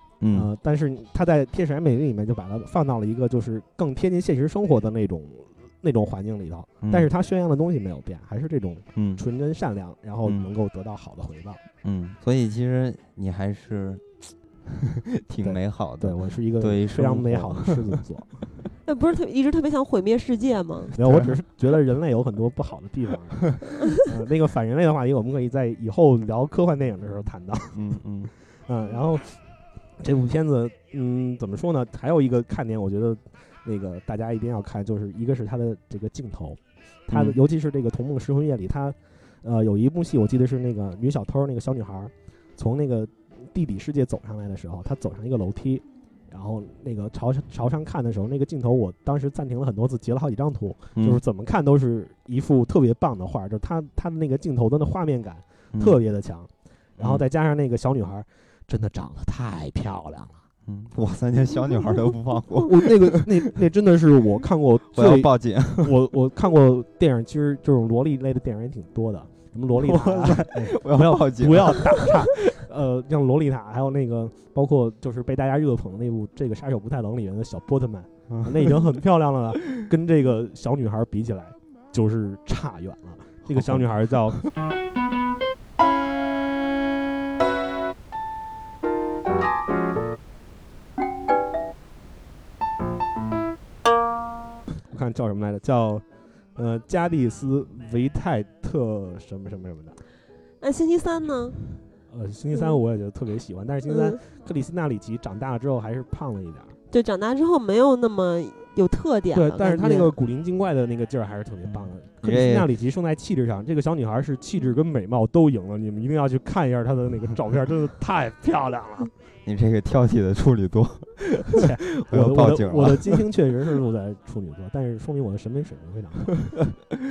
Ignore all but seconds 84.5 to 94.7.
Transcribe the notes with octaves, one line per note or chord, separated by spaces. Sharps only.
D#3
F#4
B3
B3
C5
C#4 E4 F5 B5
F#4 B4 E5
A5
D#4 F4 A#4 A5
F1 G3 F#4 G5
G#5 A5 C6 D6 D#6 A#6
F3 G#3 C#4 F4 F#4
A#2 A4
C#4 F#4 G5
D#4 G4 B4 D5 G5 G#5
E5
A5
A#1
A5
A2
E4
A#3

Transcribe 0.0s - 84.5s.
嗯呃，但是他在《天使爱美丽》里面就把它放到了一个就是更贴近现实生活的那种那种环境里头，嗯但是他宣扬的东西没有变，还是这种嗯纯真善良，然后嗯能够得到好的回报。嗯，所以其实你还是挺美好的。对我是一个对非常美好的狮子座。那不是特一直特别想毁灭世界吗？没有，我只是觉得人类有很多不好的地方。呃，那个反人类的话题，我们可以在以后聊科幻电影的时候谈到。嗯嗯嗯，然后这部片子，嗯，怎么说呢？还有一个看点，我觉得那个大家一定要看，就是一个是它的这个镜头，它的、嗯尤其是这个《童梦失魂夜》里，它呃有一部戏，我记得是那个女小偷那个小女孩儿从那个地底世界走上来的时候，他走上一个楼梯。然后那个朝上朝上看的时候，那个镜头我当时暂停了很多次，截了好几张图，嗯，就是怎么看都是一幅特别棒的画，就是他他的那个镜头的那画面感嗯特别的强，然后嗯再加上那个小女孩，真的长得太漂亮了。嗯，哇塞，连小女孩都不放过， 我那个那那真的是我看过 我要最报警。我我看过电影，其实这种萝莉类的电影也挺多的，什么萝莉塔不要报警不要打岔，呃，像洛丽塔，还有那个包括就是被大家热捧的那部《这个杀手不太冷》里面的小波特曼，嗯那已经很漂亮了，跟这个小女孩比起来，就是差远了。这个小女孩叫